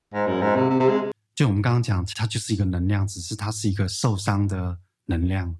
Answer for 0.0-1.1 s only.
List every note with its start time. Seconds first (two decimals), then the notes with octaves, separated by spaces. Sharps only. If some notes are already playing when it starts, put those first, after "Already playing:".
0.13 G#2
0.27 F#2
0.42 G#2
0.56 C3
0.70 C3
0.80 C3
0.89 G#3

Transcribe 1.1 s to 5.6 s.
就我们刚刚讲，它就是一个能量，只是它是一个受伤的能量。